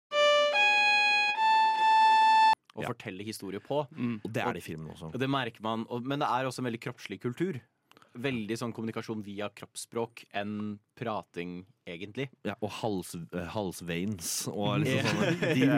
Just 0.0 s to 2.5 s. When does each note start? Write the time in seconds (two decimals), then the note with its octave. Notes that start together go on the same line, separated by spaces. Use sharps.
0.13 D5
0.55 G#5
1.37 A5
1.78 A5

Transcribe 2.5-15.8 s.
å Ja. fortelle historie på. Og det er det i filmen også. Og det merker man, og, Men det er også en veldig kroppslig kultur. Veldig sånn kommunikasjon via kroppsspråk enn prating, egentlig. Ja, og hals, eh, halsveins. Og liksom sånn, de